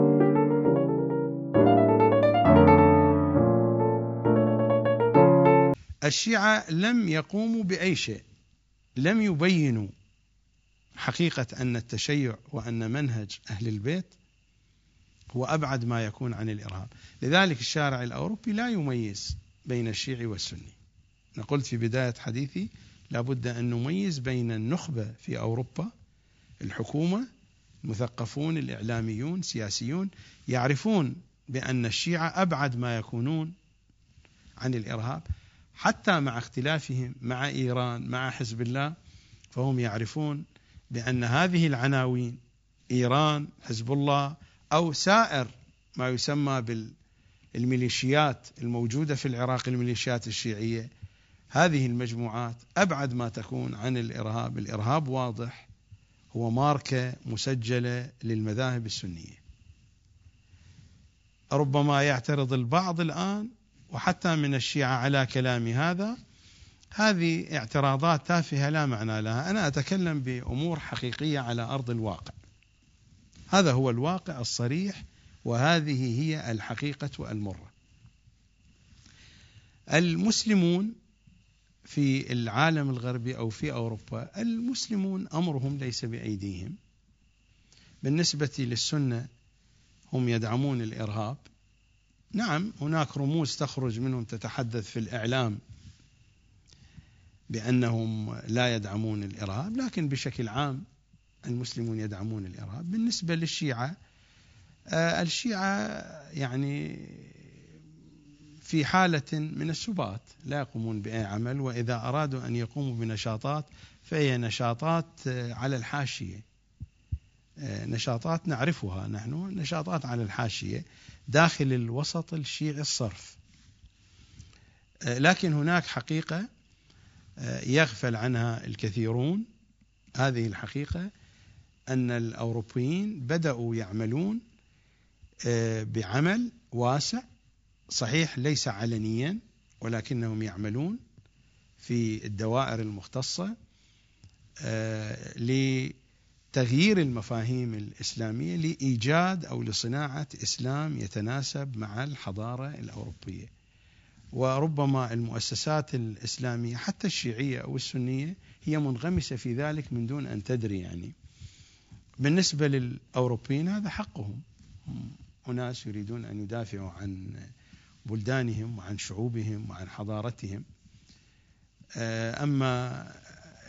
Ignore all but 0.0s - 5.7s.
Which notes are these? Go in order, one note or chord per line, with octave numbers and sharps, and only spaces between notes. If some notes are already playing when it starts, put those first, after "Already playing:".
Already playing: D3 G3 A#3 C#4
G4
A4
A#4
C#3 E3 G3 C#4 A#4
C#5
A4
A#4
A#4
A2 G3 A#3 D4 C#5
F5
E5
A4
A4
C#5
D5
F5
F2 D3 A3 C#4 E5
A#4
A4
A4
A#2 F3 A3 C#4
A4
A#2 A3 D4 A#4
C#5
C#5
C#5
C#5
C#5
A#4
C#3 F3 C#4 A4
A4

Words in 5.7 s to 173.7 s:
الشيعة لم يقوموا بأي شيء لم يبينوا حقيقة أن التشيع وأن منهج أهل البيت هو أبعد ما يكون عن الإرهاب. لذلك الشارع الأوروبي لا يميز بين الشيعي والسني. أنا قلت في بداية حديثي لابد أن نميز بين النخبة في أوروبا الحكومة المثقفون الإعلاميون سياسيون يعرفون بأن الشيعة أبعد ما يكونون عن الإرهاب. حتى مع اختلافهم مع إيران مع حزب الله فهم يعرفون بأن هذه العناوين إيران حزب الله أو سائر ما يسمى بالميليشيات الموجودة في العراق الميليشيات الشيعية. هذه المجموعات أبعد ما تكون عن الإرهاب. الإرهاب واضح هو ماركة مسجلة للمذاهب السنية. ربما يعترض البعض الآن وحتى من الشيعة على كلام هذا. هذه اعتراضات تافهة لا معنى لها. أنا أتكلم بأمور حقيقية على أرض الواقع. هذا هو الواقع الصريح وهذه هي الحقيقة المرة. المسلمون في العالم الغربي أو في أوروبا المسلمون أمرهم ليس بأيديهم. بالنسبة للسنة هم يدعمون الإرهاب. نعم هناك رموز تخرج منهم تتحدث في الإعلام بأنهم لا يدعمون الإرهاب لكن بشكل عام المسلمون يدعمون الإرهاب. بالنسبة للشيعة آه، الشيعة يعني في حالة من السبات لا يقومون بأي عمل وإذا أرادوا أن يقوموا بنشاطات فهي نشاطات آه، على الحاشية. آه، نشاطات نعرفها نحن نشاطات على الحاشية داخل الوسط الشيعي الصرف. لكن هناك حقيقة يغفل عنها الكثيرون. هذه الحقيقة أن الأوروبيين بدأوا يعملون آه، بعمل واسع صحيح ليس علنيا ولكنهم يعملون في الدوائر المختصة آه، لتغيير المفاهيم الإسلامية لإيجاد أو لصناعة إسلام يتناسب مع الحضارة الأوروبية. وربما المؤسسات الإسلامية حتى الشيعية أو السنية هي منغمسة في ذلك من دون أن تدري يعني. بالنسبة للأوروبيين هذا حقهم. أناس يريدون أن يدافعوا عن بلدانهم وعن شعوبهم وعن حضارتهم. آه، أما